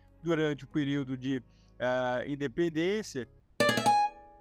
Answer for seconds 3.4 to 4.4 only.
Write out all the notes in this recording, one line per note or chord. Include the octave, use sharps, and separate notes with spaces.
D5
G#4
E5
G#5